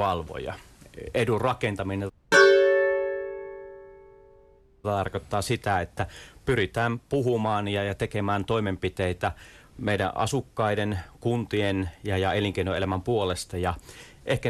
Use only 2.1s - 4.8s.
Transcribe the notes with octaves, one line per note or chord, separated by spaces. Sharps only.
G4 A4 C#5 F#6 G6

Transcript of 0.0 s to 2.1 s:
valvoja edun rakentaminen